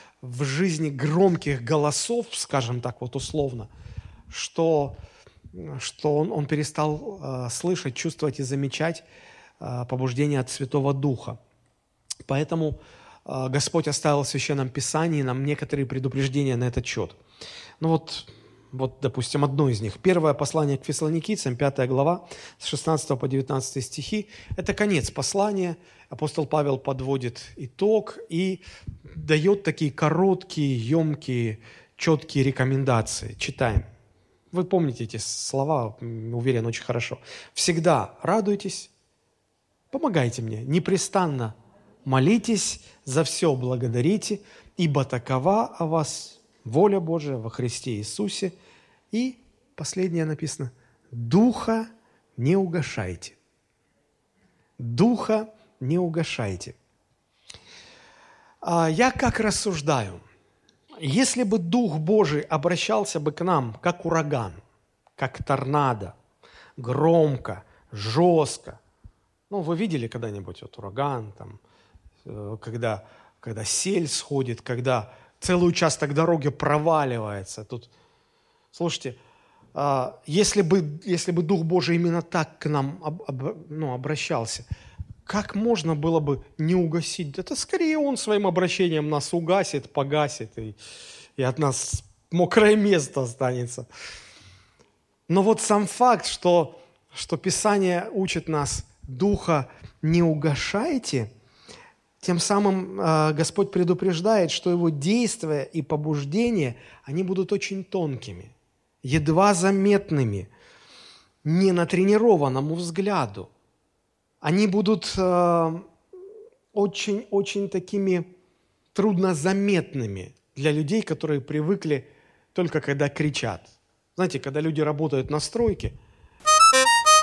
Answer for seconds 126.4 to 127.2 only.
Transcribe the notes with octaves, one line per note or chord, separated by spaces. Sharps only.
D#5
E6
C4
A#5
D#5